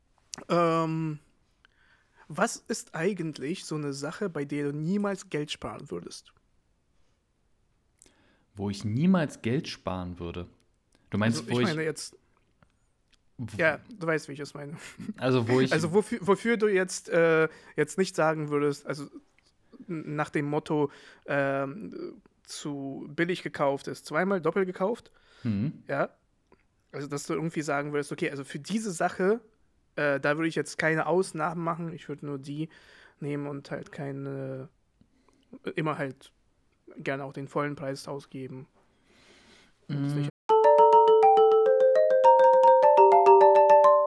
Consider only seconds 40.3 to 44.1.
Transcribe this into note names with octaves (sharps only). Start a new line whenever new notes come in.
A4 A5
D5 A#5
A4 A#5
A4 A#5
A4
G5
A4
A4
C5
C5
D#5
C5
C5 A#5
C5 A#5
C5
C5 A#5
D5 A5
G4 A#5
F5 A5
G4 A#5
D5 A5
D5 A5
D5 A5
D5 C6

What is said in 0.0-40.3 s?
Ähm, was ist eigentlich so eine Sache, bei der du niemals Geld sparen würdest? Wo ich niemals Geld sparen würde. Du meinst, Also, wo ich ich, meine jetzt, ja, du weißt, wie ich es meine. also wo ich, Also wofür, wofür du jetzt, äh, jetzt nicht sagen würdest, also nach dem Motto ähm, zu billig gekauft ist, zweimal doppelt gekauft, hm, ja. Also dass du irgendwie sagen würdest, okay, also für diese Sache, äh, da würde ich jetzt keine Ausnahmen machen, ich würde nur die nehmen und halt keine, immer halt gerne auch den vollen Preis ausgeben und es nicht Mm.